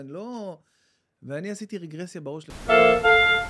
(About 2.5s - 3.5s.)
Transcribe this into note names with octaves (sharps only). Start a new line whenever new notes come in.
F3 A#3 A4 E5 F5
A4 F5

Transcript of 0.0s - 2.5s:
אני לא... ואני עשיתי רגרסיה בראש